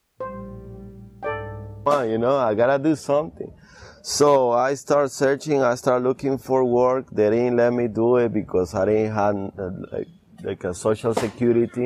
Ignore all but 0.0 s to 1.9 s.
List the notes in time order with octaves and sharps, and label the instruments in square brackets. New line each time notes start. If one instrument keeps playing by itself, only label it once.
[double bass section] A#1 A2 G3 [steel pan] C5
[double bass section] C2 G#2 [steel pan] A4 D5 G5